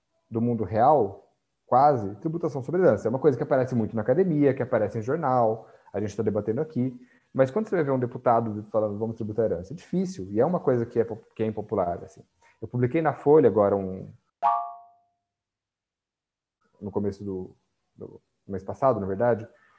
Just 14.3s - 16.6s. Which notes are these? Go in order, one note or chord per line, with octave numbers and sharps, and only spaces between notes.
F5 G#5 A#5 C#6 D6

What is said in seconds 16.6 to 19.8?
no começo do, do mês passado, na verdade,